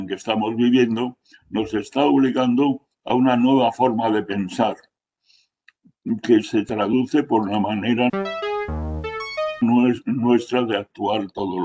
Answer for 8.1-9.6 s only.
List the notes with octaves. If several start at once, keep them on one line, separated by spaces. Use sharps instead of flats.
G3
E5
G#4
D#2
A4
C#6
D#5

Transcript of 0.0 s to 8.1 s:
en que estamos viviendo nos está obligando a una nueva forma de pensar, que se traduce por la manera